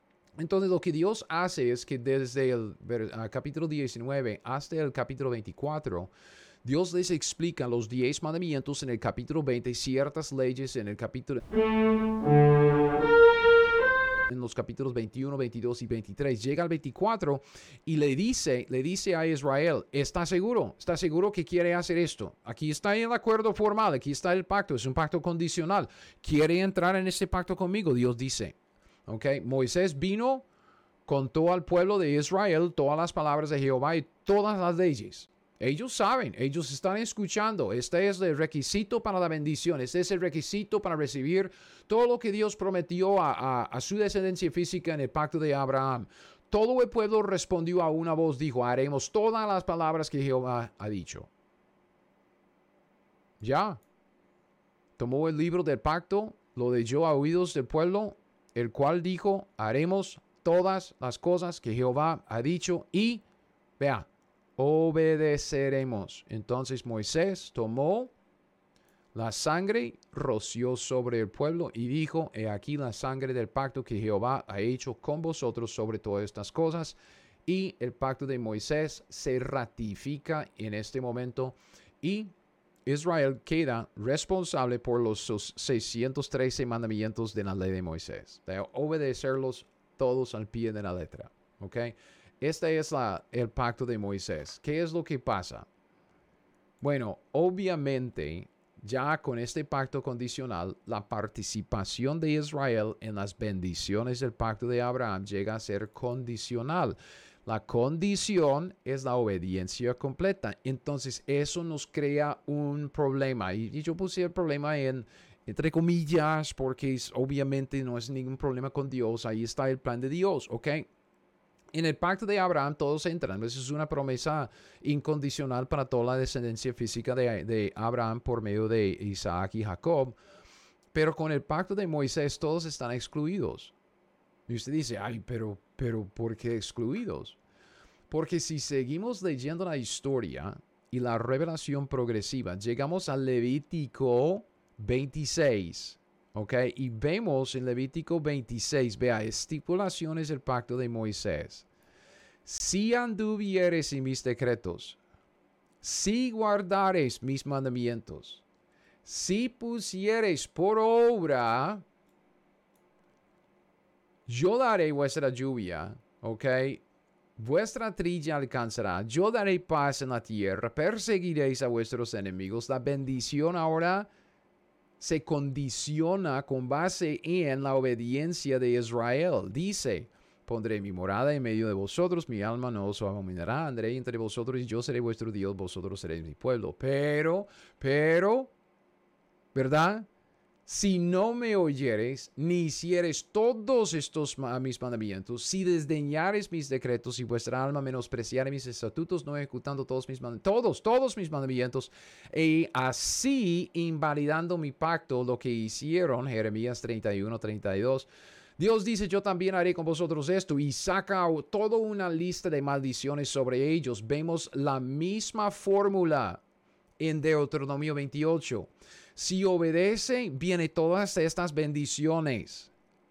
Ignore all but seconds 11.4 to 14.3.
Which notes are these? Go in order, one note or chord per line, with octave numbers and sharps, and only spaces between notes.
A3
D3
A#4
C5